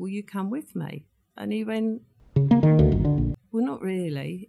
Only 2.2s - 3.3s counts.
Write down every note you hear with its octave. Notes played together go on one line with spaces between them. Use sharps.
C#3
A#3
D#3
D2
G1
D3
A#1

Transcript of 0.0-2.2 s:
Will you come with me? And he went,